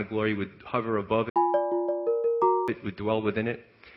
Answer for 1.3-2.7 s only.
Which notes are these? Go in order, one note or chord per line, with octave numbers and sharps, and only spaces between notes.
F4 G#5 B5
D5
F4
D5
A#4
A#4
F#4 A#5 D6